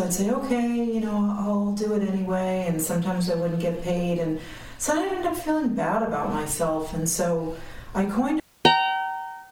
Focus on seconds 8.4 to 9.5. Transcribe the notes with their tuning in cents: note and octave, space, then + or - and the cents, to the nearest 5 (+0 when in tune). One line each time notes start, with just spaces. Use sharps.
G5 -40 A#5 -10